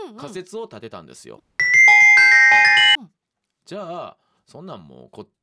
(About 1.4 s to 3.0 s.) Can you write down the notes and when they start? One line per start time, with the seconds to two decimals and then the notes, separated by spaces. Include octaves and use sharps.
1.60 B6
1.74 C7
1.88 G#5
2.00 C7
2.17 G6
2.32 A#6
2.52 G#5
2.65 A6
2.77 F#7